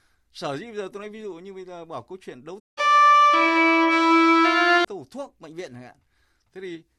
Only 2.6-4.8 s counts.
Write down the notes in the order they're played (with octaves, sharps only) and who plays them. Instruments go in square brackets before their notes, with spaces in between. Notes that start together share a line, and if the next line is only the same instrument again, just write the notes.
[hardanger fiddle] D5
E4
E4
F4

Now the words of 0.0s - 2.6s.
Sở dĩ bây giờ tôi nói ví dụ như bây giờ bảo câu chuyện đấu